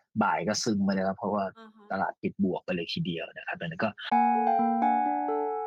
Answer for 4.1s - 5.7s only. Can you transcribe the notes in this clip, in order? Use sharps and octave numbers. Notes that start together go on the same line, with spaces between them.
A#3 F#5 G#5
A4
F5 G5
A#3
D4 F#5 G#5
D4
A4